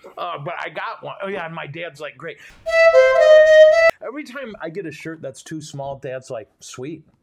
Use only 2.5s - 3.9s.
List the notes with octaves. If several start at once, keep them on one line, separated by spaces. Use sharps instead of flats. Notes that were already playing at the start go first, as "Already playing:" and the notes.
E5
C5
E5
D#5
D#5
E5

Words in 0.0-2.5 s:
Uh, but I got one. Oh yeah, and my dad's like, great.